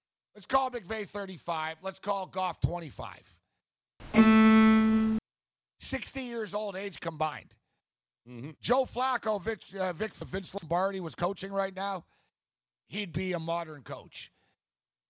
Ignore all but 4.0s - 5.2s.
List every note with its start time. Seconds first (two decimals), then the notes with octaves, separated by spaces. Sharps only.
4.14 A3